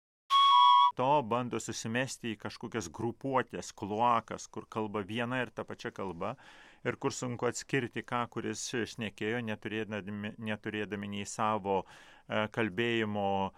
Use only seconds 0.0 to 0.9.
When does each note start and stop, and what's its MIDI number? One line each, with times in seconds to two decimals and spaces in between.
0.31 0.86 85
0.51 0.88 83